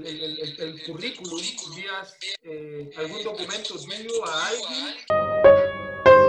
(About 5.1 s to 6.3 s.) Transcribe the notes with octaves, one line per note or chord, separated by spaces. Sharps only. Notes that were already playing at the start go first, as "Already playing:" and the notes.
Already playing: D#5
C#5
C5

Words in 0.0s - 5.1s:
el, el, el- el currículum, envías eh, algún documento tuyo a alguien,